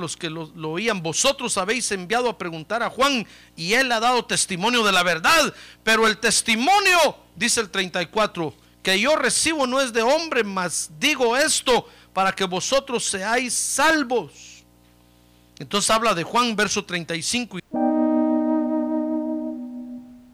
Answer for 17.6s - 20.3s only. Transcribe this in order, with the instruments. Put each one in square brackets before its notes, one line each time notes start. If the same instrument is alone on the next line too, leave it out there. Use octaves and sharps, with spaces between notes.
[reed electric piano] B3 D5 G5 [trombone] D#4